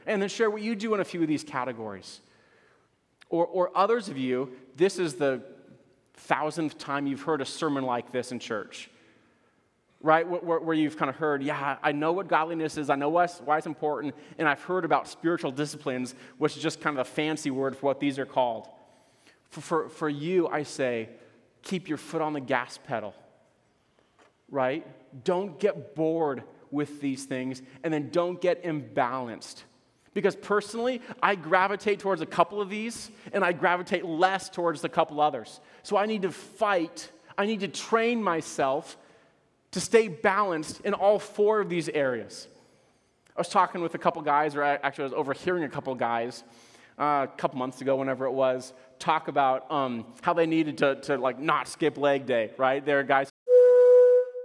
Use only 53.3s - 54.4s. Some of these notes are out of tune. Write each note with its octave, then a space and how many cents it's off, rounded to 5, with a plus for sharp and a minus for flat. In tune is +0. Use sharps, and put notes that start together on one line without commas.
B4 +5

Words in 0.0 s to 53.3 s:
And then share what you do in a few of these categories. Or, or others of you, this is the thousandth time you've heard a sermon like this in church right? Where, where, you've kind of heard, yeah, I know what godliness is, I know why it's, why it's important, and I've heard about spiritual disciplines, which is just kind of a fancy word for what these are called. For, for, for you, I say, keep your foot on the gas pedal, right? Don't get bored with these things, and then don't get imbalanced. Because personally, I gravitate towards a couple of these, and I gravitate less towards a couple others. So I need to fight, I need to train myself to stay balanced in all four of these areas. I was talking with a couple guys, or actually, I was overhearing a couple guys uh, a couple months ago, whenever it was, talk about um, how they needed to, to like not skip leg day, right? There are guys